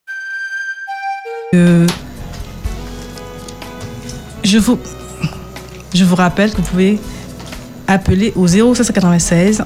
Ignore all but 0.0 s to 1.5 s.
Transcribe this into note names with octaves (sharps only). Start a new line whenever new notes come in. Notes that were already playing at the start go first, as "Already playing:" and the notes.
G6
G5
A#4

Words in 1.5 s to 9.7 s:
euh, je, vous, je vous rappelle que vous pouvez appeler au 0796